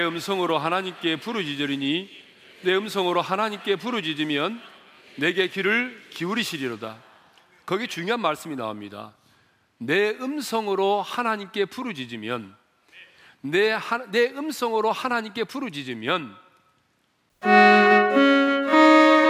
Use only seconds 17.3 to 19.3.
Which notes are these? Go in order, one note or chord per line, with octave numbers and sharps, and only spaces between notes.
G#3 F#4
C#4
D#4 C#5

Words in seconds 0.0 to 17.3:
음성으로 하나님께 부르짖으리니 내 음성으로 하나님께 부르짖으면 내게 귀를 기울이시리로다. 거기 중요한 말씀이 나옵니다. 내 음성으로 하나님께 부르짖으면 내, 하, 내 음성으로 하나님께 부르짖으면